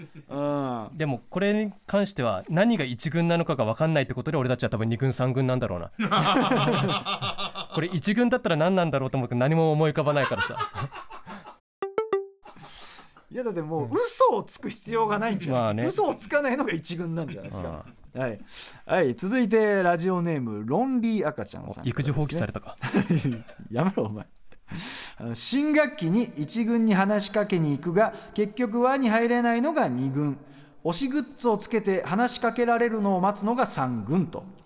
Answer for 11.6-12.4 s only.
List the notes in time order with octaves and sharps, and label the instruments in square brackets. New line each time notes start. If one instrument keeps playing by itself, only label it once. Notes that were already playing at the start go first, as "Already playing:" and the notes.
[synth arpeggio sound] G4
A4
G4